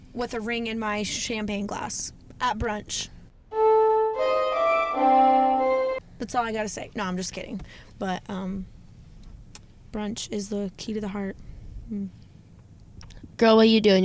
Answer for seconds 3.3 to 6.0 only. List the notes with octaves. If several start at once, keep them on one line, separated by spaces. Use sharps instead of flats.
A4
C5 D#5
E5 D6
C4 D4
C5